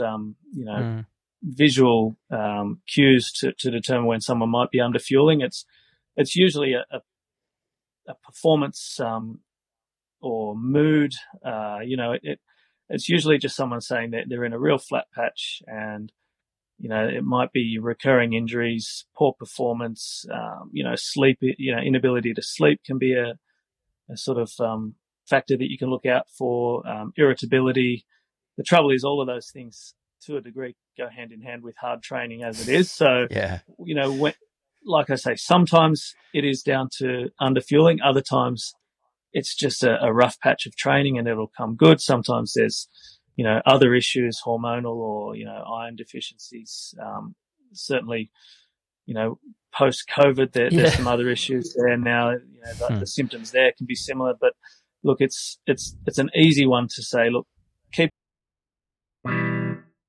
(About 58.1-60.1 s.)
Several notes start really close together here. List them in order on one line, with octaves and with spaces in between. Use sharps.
B2 G3 E3